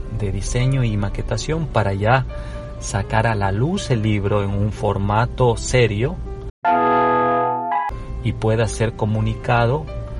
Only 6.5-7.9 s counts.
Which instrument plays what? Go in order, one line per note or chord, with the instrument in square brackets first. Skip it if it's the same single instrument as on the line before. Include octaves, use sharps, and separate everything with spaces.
[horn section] B2 B3 E4 G#4 [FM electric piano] F5 A5
[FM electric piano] G#5 B5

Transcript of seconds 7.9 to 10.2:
y pueda ser comunicado